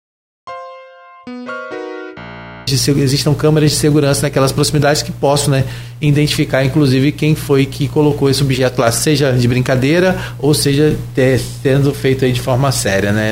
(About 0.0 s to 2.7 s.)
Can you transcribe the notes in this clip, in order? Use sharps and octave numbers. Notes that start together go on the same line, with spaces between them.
C5 F5 C6
B3
B4 C5 D#5 C#6 F6
D#4 F#4 A#4 B4
A#1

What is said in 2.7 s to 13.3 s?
de existam câmeras de segurança naquelas proximidades que possam né, identificar inclusive quem foi que colocou esse objeto lá seja de brincadeira ou seja ter, sendo feito aí de forma séria né?